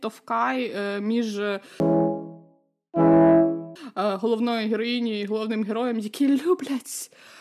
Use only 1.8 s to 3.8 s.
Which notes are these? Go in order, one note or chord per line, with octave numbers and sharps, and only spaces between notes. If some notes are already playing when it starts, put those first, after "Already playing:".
Already playing: E3 G#3 C#4
E3 G#3 C#4 E4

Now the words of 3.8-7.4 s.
головною героїнею і головним героєм, які люблять